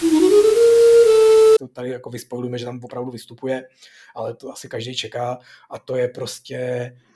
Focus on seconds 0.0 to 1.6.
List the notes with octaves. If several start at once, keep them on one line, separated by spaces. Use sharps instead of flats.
E4
D#4
F#4
G#4
A4
A#4
A4